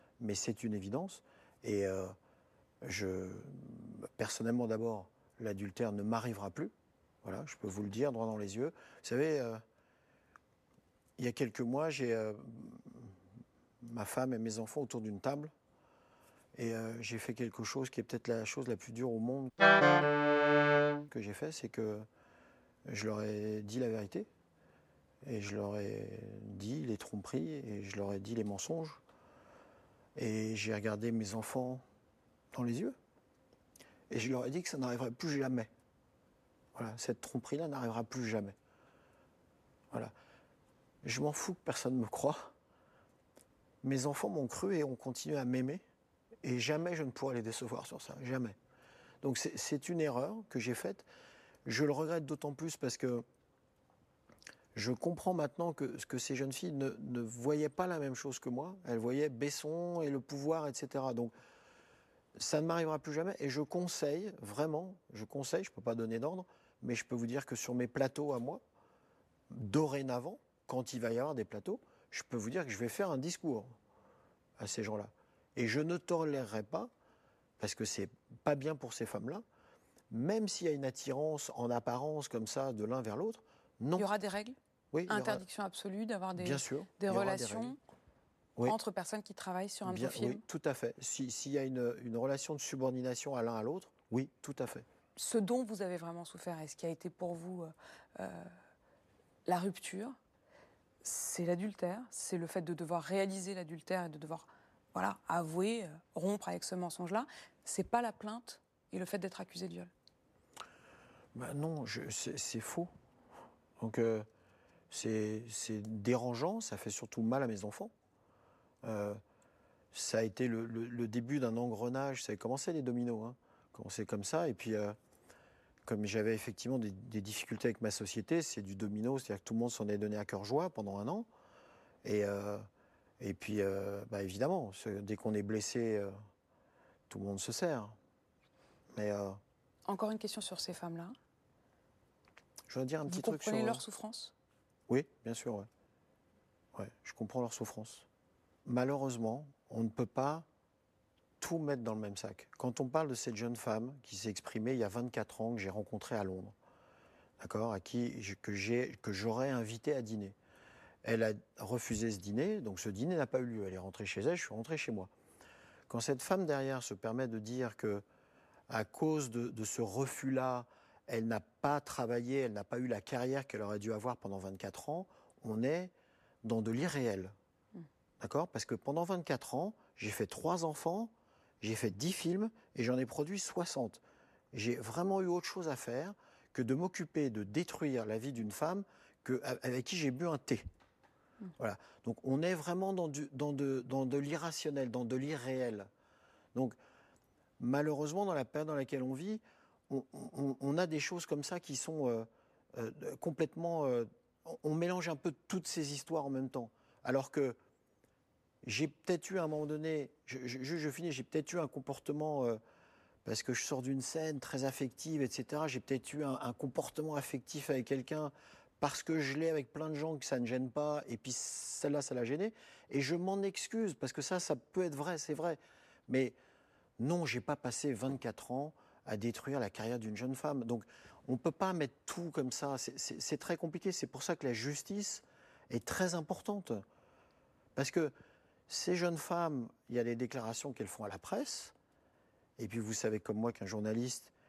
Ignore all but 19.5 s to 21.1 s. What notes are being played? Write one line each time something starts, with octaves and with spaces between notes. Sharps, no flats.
E3 G3
D3 F3
D3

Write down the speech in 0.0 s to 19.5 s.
mais c'est une évidence. Et euh, je, personnellement, d'abord, l'adultère ne m'arrivera plus. Voilà, je peux vous le dire droit dans les yeux. Vous savez, euh, il y a quelques mois, j'ai euh, ma femme et mes enfants autour d'une table et j'ai fait quelque chose qui est peut-être la chose la plus dure au monde